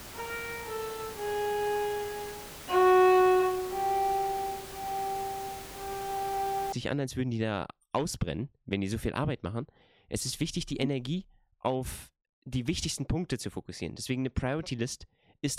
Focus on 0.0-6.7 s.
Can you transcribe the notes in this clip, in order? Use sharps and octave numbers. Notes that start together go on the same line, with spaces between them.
A#4
A4
G#4
F#4
G4
G4
G4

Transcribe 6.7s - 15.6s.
sich an, als würden die da ausbrennen, wenn die so viel Arbeit machen. Es ist wichtig, die Energie auf die wichtigsten Punkte zu fokussieren. Deswegen eine Priority List ist